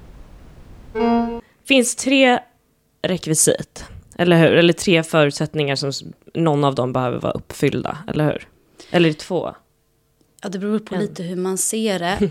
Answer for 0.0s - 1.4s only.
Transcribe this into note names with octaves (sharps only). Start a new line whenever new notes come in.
A3
A#3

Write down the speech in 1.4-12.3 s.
finns tre rekvisit, eller hur? Eller tre förutsättningar som någon av dem behöver vara uppfyllda, eller hur? Eller två? Ja, det beror på lite hur man ser det.